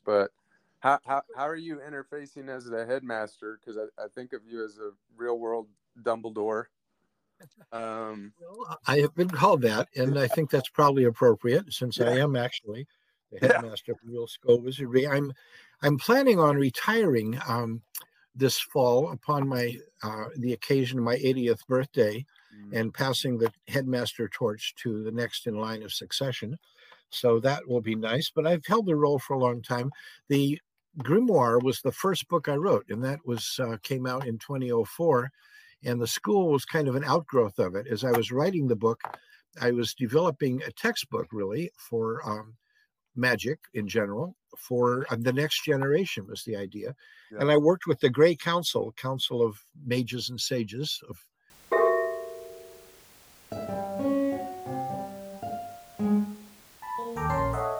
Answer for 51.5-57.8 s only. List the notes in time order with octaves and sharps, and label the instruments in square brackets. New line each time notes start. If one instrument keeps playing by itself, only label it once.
[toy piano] F#4 G4 A4 A#4 E5
[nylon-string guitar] E5
G3
C#4
F#4
C3
G3
F5
G#3
[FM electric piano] A5 B5
A#3
D#2 A4 G5 A#5 D6
A#1 C#4 A#4 A5 C6 C7
A4 C#5 D#5 E5 F#5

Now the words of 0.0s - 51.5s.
But how how, how are you interfacing as the headmaster? Because I, I think of you as a real world Dumbledore. Um, well, I have been called that, and I think that's probably appropriate since yeah. I am actually the headmaster yeah. of Real School Wizardry. I'm I'm planning on retiring um, this fall upon my uh, the occasion of my 80th birthday, mm. and passing the headmaster torch to the next in line of succession. So that will be nice. But I've held the role for a long time. The grimoire was the first book I wrote, and that was uh, came out in 2004. And the school was kind of an outgrowth of it. As I was writing the book, I was developing a textbook really for um, magic in general for uh, the next generation was the idea yeah. and i worked with the gray council council of mages and sages of